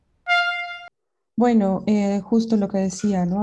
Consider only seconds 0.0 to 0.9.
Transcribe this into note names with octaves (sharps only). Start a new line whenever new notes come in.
F5